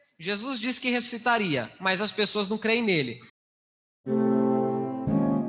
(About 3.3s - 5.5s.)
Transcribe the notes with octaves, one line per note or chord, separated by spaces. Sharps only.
A2 C3 A3 C4
C3 D#3 F3 G#3 A#3 C#4 D#5